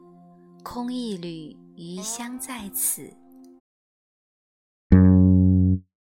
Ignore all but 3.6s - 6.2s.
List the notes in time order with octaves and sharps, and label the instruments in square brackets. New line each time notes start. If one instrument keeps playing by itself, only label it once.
[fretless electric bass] F#2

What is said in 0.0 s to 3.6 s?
空一缕余香在此，